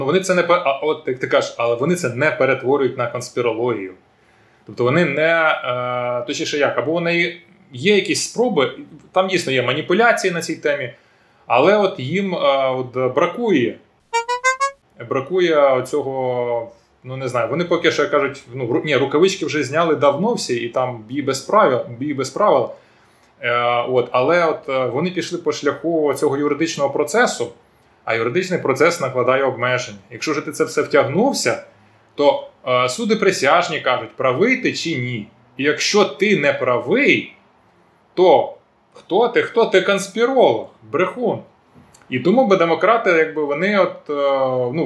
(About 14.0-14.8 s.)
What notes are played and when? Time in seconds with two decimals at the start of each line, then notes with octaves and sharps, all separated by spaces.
14.13 A#4
14.28 B4
14.44 C5
14.60 C#5